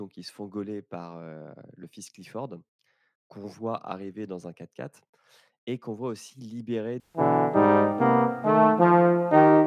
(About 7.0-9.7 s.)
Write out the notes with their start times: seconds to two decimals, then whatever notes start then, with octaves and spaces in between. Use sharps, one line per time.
7.17 B2 D3 E3
7.54 G#2 G3 D#4
8.00 C3 A#3 B3
8.43 D#3 A3
8.79 F3
9.32 D#3 D#4 G4